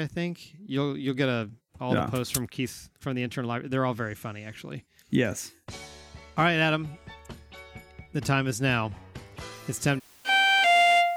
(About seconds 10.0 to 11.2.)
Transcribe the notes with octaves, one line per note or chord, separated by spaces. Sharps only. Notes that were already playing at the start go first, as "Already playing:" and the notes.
G5
F5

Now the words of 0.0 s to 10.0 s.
I think you'll you'll get a all Yeah. the posts from Keith from the intern library. They're all very funny, actually. Yes. All right, Adam. The time is now. It's time